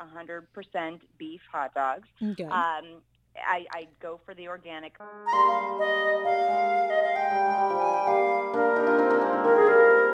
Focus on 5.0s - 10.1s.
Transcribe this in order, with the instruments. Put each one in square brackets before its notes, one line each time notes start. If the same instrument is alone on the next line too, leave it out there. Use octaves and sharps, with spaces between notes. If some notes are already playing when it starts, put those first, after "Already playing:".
Already playing: [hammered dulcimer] G#3
[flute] A#5
[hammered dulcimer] G3 A#3 [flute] C6
[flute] F5
D#5
[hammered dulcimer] G3 A#3 [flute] F5
[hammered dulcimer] G#3
[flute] D#5
F5
[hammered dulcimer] G#3 [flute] G5
[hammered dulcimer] G3
G#3
G3
F3
[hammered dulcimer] G3 [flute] G#5
[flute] G5
[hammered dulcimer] G3 A#3 [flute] F5
[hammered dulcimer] A#3 D4 [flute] A#4
[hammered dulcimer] D#4 G4
D4 F4
C4 D#4
A#3 D4
G#3 C4
D#3
[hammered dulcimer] D#3 [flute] A#4
[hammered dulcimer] F3 [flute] G#4
[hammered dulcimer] G3 [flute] A#4
[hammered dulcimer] G3 A#3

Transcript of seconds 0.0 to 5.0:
100% beef hot dogs. Good. Um I, I go for the organic